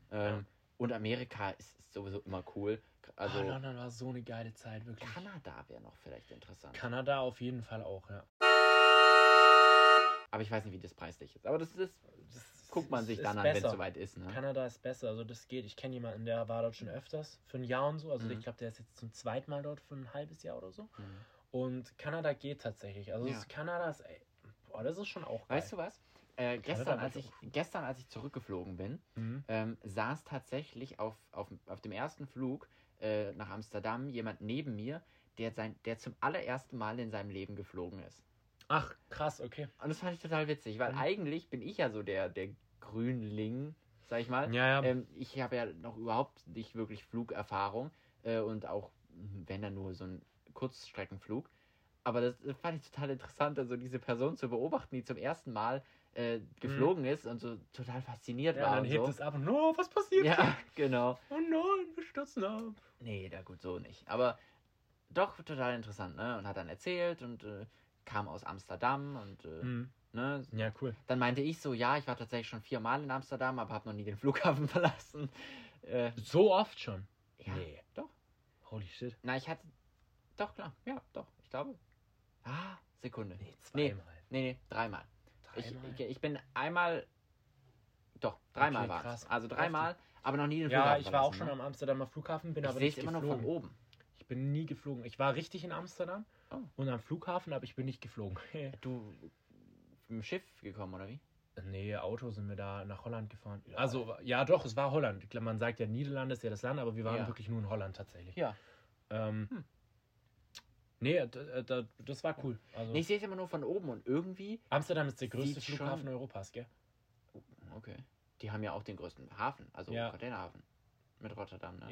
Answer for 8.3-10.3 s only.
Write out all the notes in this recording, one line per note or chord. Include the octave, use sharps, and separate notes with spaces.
F#4 A4 D#5 D#6 F6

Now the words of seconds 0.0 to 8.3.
Ähm, Und Amerika ist, ist sowieso immer cool. Also, ah, London war so eine geile Zeit, wirklich. Kanada wäre noch vielleicht interessant. Kanada auf jeden Fall auch, ja.